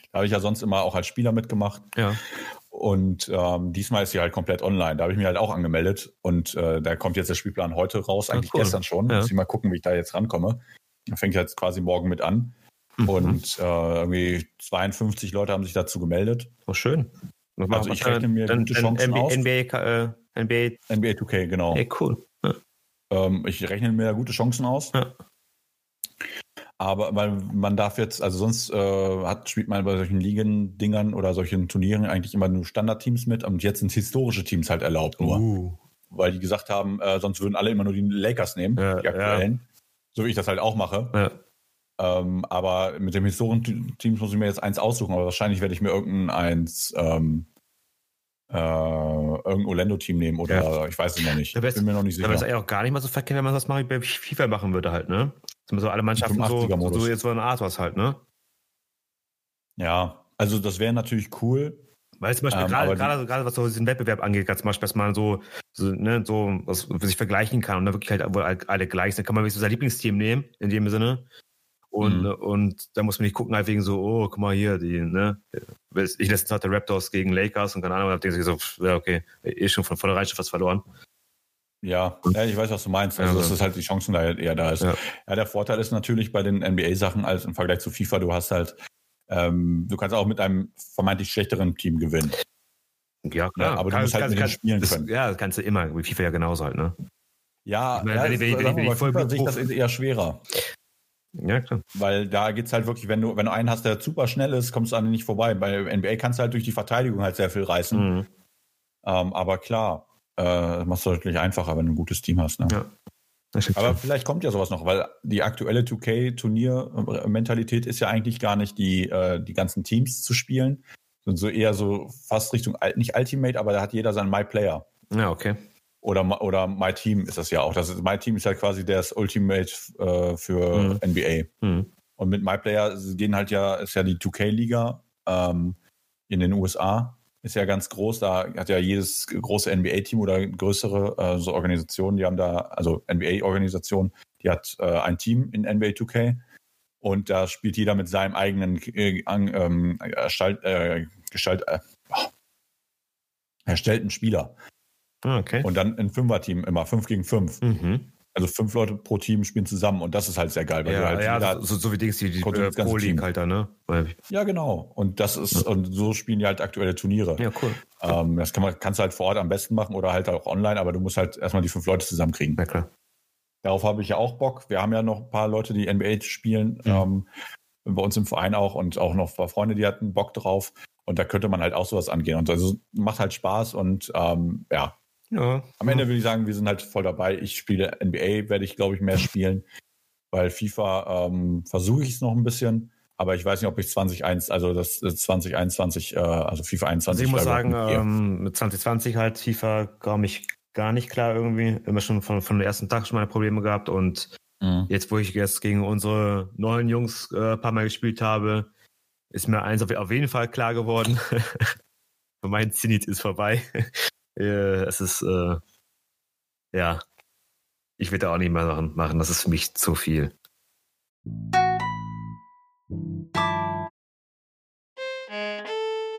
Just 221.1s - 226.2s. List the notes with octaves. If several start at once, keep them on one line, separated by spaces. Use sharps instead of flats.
A1
F#4
B5
F#1 G2 E3
G2 D#3 F3 E4 A5 D6
C5
G#3
A4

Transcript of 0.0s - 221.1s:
Da habe ich ja sonst immer auch als Spieler mitgemacht. Ja. Und ähm, diesmal ist sie halt komplett online. Da habe ich mich halt auch angemeldet. Und äh, da kommt jetzt der Spielplan heute raus, eigentlich cool. gestern schon. Ja. Muss ich mal gucken, wie ich da jetzt rankomme. Da fängt jetzt quasi morgen mit an. Mhm. Und äh, irgendwie 52 Leute haben sich dazu gemeldet. Oh, schön. Was Also ich rechne mir dann, gute dann Chancen NBA, aus. NBA, äh, NBA, NBA 2K, genau. ey, cool. Ja. Ähm, ich rechne mir gute Chancen aus. Ja. Aber weil man darf jetzt, also sonst äh, hat, spielt man bei solchen Ligen-Dingern oder solchen Turnieren eigentlich immer nur Standardteams mit und jetzt sind historische Teams halt erlaubt nur. Uh. Weil die gesagt haben, äh, sonst würden alle immer nur die Lakers nehmen, Ja, die aktuellen. So wie ich das halt auch mache. Ja. Ähm, aber mit dem historischen Teams muss ich mir jetzt eins aussuchen, aber wahrscheinlich werde ich mir irgendein eins ähm, äh, irgendein Orlando-Team nehmen oder ich weiß es noch nicht. Da Bin mir noch nicht Da wäre es sicher. eigentlich auch gar nicht mal so verkehrt, wenn man das mal bei FIFA machen würde halt, ne? Man so alle Mannschaften so, 85er-Modus. so jetzt so eine Art was halt, ne? Ja, also das wäre natürlich cool. Weil zum Beispiel Ähm, gerade, gerade, gerade was so diesen Wettbewerb angeht, zum Beispiel, dass man so, so, ne, so, was sich vergleichen kann und dann wirklich halt alle gleich sind, kann man wirklich so sein Lieblingsteam nehmen, in dem Sinne. Und, Mhm. und da muss man nicht gucken, halt wegen so, oh, guck mal hier, die, ne, ich letztens hatte Raptors gegen Lakers und keine Ahnung, da denke ich so, pff, ja, okay, eh schon von vornherein schon fast verloren. Ja, ja, ich weiß, was du meinst. Also, Ja, dass es halt die Chancen da eher da ist. Ja. Ja. der Vorteil ist natürlich bei den NBA-Sachen als im Vergleich zu FIFA, du hast halt, ähm, du kannst auch mit einem vermeintlich schlechteren Team gewinnen. Ja, klar. aber du musst halt mit denen spielen das, können. Ja, das kannst du immer, wie FIFA ja genauso halt, ne? Ja, Ich meine, ja wenn das, ich- wenn ich- wenn ich voll FIFA sehe ich das Profi- eher schwerer. Ja, klar. Weil da geht's halt wirklich, wenn du, wenn du einen hast, der super schnell ist, kommst du an den nicht vorbei. Bei NBA kannst du halt durch die Verteidigung halt sehr viel reißen. Mhm. Ähm, aber klar, äh, machst du natürlich einfacher, wenn du ein gutes Team hast. Ne? Ja. Aber vielleicht kommt ja sowas noch, weil die aktuelle 2K-Turnier-Mentalität ist ja eigentlich gar nicht, die, äh, die ganzen Teams zu spielen, sondern so eher so fast Richtung, nicht Ultimate, aber da hat jeder seinen My Player. Ja, okay. Oder, oder My Team ist das ja auch. Das ist, My Team ist ja quasi das Ultimate äh, für NBA. Mhm. Und mit My Player gehen halt ja, ist ja die 2K-Liga ähm, in den USA. Ist ja ganz groß, da hat ja jedes große NBA-Team oder größere äh, so Organisationen, die haben da, also NBA-Organisation, die hat äh, ein Team in NBA 2K und da spielt jeder mit seinem eigenen äh, ähm, erstalt, äh, Gestalt, äh, oh, erstellten Spieler. Ah, okay. Und dann ein Fünfer-Team immer, fünf gegen fünf. Mhm. Also fünf Leute pro Team spielen zusammen und das ist halt sehr geil, weil du Ja, halt ja jeder- so, so wie Dings, die, die äh, Pro League halt da, ne? Ja, genau. Und das ist, und so spielen die halt aktuelle Turniere. Ja, cool. Ähm, das kann man, kannst du halt vor Ort am besten machen oder halt auch online, aber du musst halt erstmal die fünf Leute zusammenkriegen. Na klar. Darauf habe ich ja auch Bock. Wir haben ja noch ein paar Leute, die NBA spielen, ähm, bei uns im Verein auch und auch noch ein paar Freunde, die hatten Bock drauf. Und da könnte man halt auch sowas angehen. Und also macht halt Spaß und ähm, ja, Ja. am Ende würde ich sagen, wir sind halt voll dabei. Ich spiele NBA, werde ich, glaube ich, mehr spielen, weil FIFA ähm, versuche ich es noch ein bisschen, aber ich weiß nicht, ob ich 2021, also das äh, 2021, äh, also FIFA 21. Also ich muss sagen, ähm, mit 2020 halt FIFA kam ich gar nicht klar irgendwie. Immer schon von, von dem ersten Tag schon meine Probleme gehabt und Mhm. jetzt, wo ich jetzt gegen unsere neuen Jungs äh, ein paar Mal gespielt habe, ist mir eins auf, auf jeden Fall klar geworden. mein Zenit ist vorbei. Äh, es ist, äh, ja, ich will da auch nicht mehr machen. Das ist für mich zu viel.